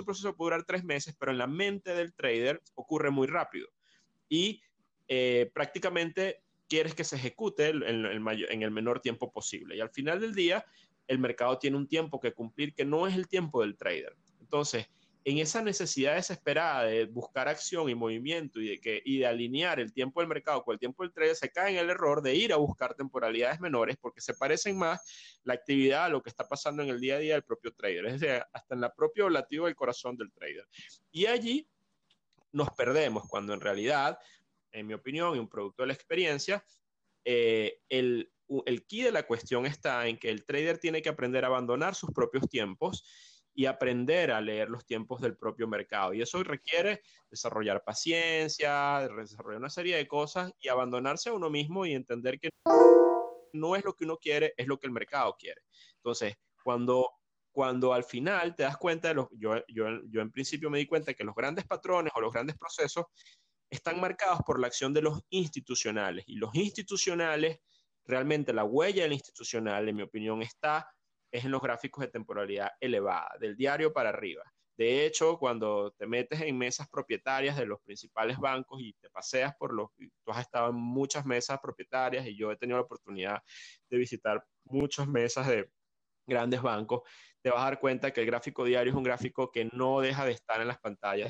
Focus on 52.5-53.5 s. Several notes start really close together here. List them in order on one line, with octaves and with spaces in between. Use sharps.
E4 G4 A#4 F4 B4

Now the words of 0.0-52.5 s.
un proceso que puede durar tres meses, pero en la mente del trader ocurre muy rápido. Y eh, prácticamente quieres que se ejecute en, en el menor tiempo posible. Y al final del día, el mercado tiene un tiempo que cumplir que no es el tiempo del trader. Entonces, en esa necesidad desesperada de buscar acción y movimiento y de, que, y de alinear el tiempo del mercado con el tiempo del trader, se cae en el error de ir a buscar temporalidades menores porque se parecen más la actividad a lo que está pasando en el día a día del propio trader, es decir, hasta en la propia latido del corazón del trader. Y allí nos perdemos cuando en realidad, en mi opinión y un producto de la experiencia, eh, el, el key de la cuestión está en que el trader tiene que aprender a abandonar sus propios tiempos y aprender a leer los tiempos del propio mercado. Y eso requiere desarrollar paciencia, desarrollar una serie de cosas y abandonarse a uno mismo y entender que